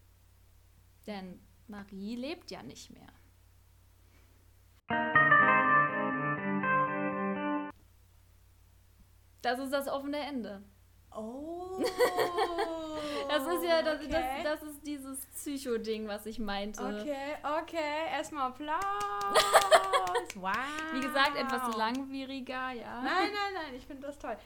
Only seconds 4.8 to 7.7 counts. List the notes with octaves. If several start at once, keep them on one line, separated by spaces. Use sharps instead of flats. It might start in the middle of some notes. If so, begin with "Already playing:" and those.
A#3 D#4
D3 D#5
D5
G#3 C4 D#4
C5
D3 D5
G#3 C4 D#4
D3
G3 D4
D3 C5
G3 D4
G3
D4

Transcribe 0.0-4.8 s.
Denn Marie lebt ja nicht mehr.